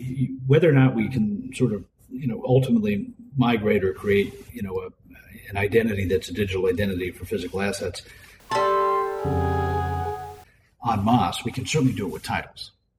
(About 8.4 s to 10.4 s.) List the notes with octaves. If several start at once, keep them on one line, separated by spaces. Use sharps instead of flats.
G3 A4 C6
F2 C#3 G#4 F#5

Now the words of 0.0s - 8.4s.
whether or not we can sort of, you know, ultimately migrate or create, you know, a, an identity that's a digital identity for physical assets